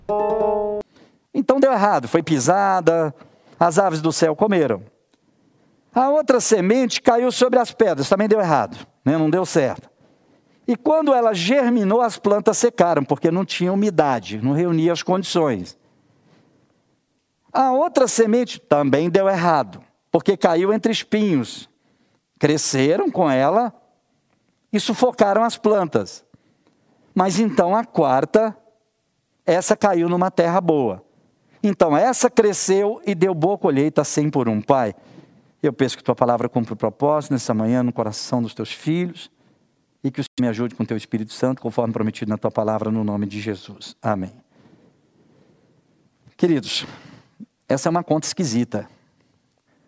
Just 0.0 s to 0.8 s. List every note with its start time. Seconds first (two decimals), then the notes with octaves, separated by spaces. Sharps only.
0.09 G#3
0.19 A4
0.30 A3
0.40 G#3